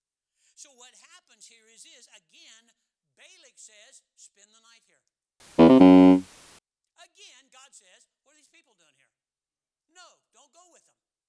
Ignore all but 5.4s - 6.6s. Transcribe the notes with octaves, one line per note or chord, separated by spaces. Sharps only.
E2
C3
F#2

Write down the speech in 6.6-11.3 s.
Again, God says, what are these people doing here? No, don't go with them.